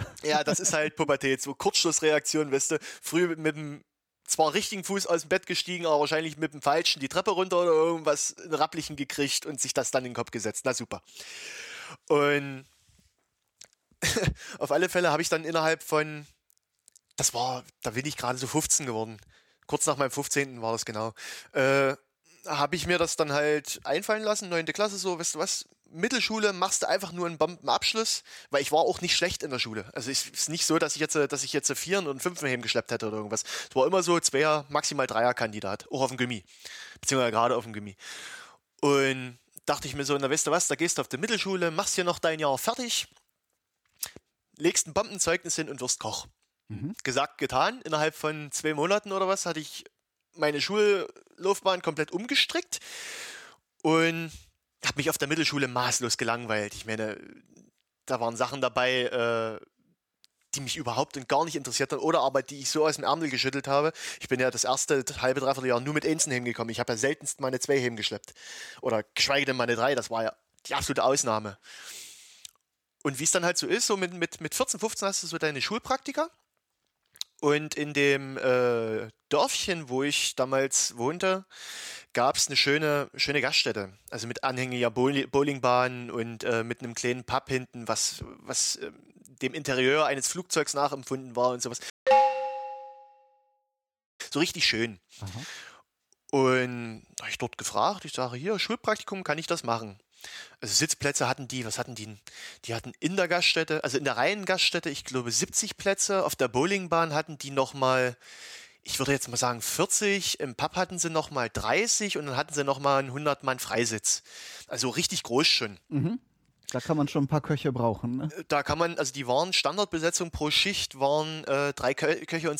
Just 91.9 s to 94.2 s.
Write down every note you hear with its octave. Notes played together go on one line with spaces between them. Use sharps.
C5 G#5